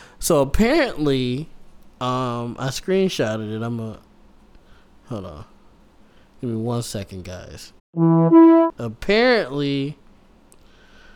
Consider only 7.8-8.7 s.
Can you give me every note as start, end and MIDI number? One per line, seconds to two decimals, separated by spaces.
7.96 8.29 52
8.31 8.67 64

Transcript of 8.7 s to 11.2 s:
Apparently,